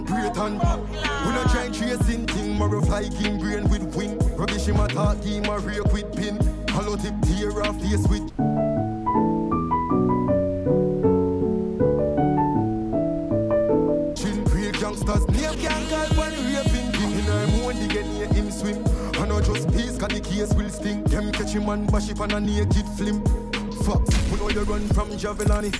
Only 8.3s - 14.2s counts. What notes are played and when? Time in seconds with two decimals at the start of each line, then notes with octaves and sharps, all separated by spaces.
8.38 D3 A3 D4 F#5
8.57 E5
8.76 A2 F#5
9.06 B5
9.14 E3 A3 D4 A5
9.51 E2 D6
9.71 B5
9.90 B2 F#3 D4 D6
10.09 B5
10.27 F#2 D5
10.66 D3 F#3 B4
11.03 F#2 A4
11.41 F#3 A3 A4
11.80 D2 B4
11.98 D5
12.17 D3 F#3 D4 F#5
12.37 A5
12.55 A2 F#5
12.93 E3 D4 E5
13.31 A2 D5
13.51 D5
13.69 E3 B3 D4 A4
13.88 D5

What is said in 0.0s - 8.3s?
Great on We not try tracing thing More fly king brain with wing. Rubbish him a talk him a rake with pin Hollow tip tear off face with